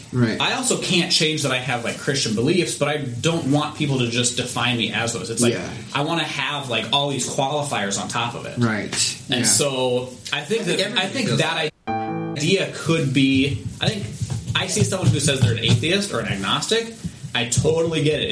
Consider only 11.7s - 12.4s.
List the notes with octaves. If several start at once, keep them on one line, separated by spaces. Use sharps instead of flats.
A2 G5
E3